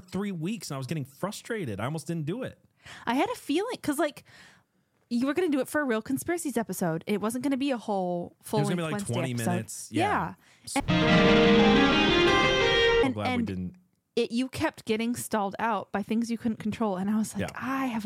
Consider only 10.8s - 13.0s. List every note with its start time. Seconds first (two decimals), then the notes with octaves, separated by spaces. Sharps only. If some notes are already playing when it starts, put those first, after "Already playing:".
10.89 F3 D#4
11.02 A#3
11.07 G3
11.13 G#3
11.24 G3 A#3
11.36 G#3
11.47 G#3
11.59 C4 G#4
11.75 C#4 G4
11.92 D#4
12.10 F4
12.28 G4 C5
12.45 C5
12.62 A#4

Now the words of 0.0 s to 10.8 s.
three weeks, and I was getting frustrated. I almost didn't do it. I had a feeling because like you were going to do it for a real conspiracies episode. It wasn't going to be a whole full. it was gonna be like Wednesday 20 episode. minutes. Yeah. So